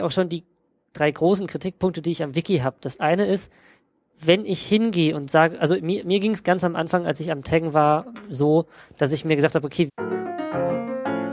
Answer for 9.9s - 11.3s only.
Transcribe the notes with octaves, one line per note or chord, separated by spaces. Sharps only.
A2 F#3 A#4
F#4
F4
D#4
F2 C#3 F3 C4
A#3
C4
A2 F3 C#4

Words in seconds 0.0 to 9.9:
auch schon die drei großen Kritikpunkte, die ich am Wiki habe. Das eine ist, wenn ich hingehe und sage, also mir, mir ging es ganz am Anfang, als ich am Taggen war, so, dass ich mir gesagt habe, okay,